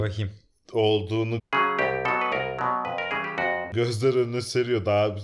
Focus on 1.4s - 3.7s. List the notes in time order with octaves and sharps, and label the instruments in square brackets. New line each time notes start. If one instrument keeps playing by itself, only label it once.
[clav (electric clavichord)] C#3 F#3 G#4
C2 G4
B2 F#3 A4
B4
C2 A#4
B2 F#3
F2 B4
A#4
C#3 E3 G3 G#4
G4
F2 F#4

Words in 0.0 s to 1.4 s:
Vahim. Olduğunu